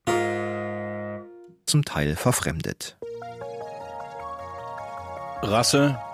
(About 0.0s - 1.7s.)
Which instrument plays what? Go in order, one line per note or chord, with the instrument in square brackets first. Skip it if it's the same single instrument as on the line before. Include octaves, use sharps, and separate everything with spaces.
[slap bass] G#2 [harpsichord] F4 A#4